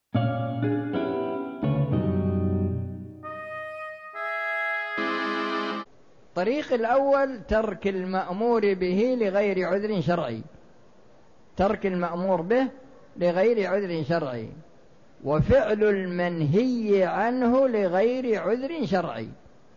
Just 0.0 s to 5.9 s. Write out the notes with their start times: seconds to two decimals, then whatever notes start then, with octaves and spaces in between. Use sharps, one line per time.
0.15 A#2 C#4 C#5 D5 F5
0.63 D4 G#4
0.93 B3 C#4 E4 G4
1.63 D2 C#3 A4 B4 C#5
1.91 F#2 B2 F#3 G3 D#4 D#5
3.24 D#5
4.15 G#4 E5
4.98 G#3 C4 E4 D5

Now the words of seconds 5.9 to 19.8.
الطريق الأول ترك المأمور به لغير عذر شرعي. ترك المأمور به لغير عذر شرعي. وفعل المنهي عنه لغير عذر شرعي.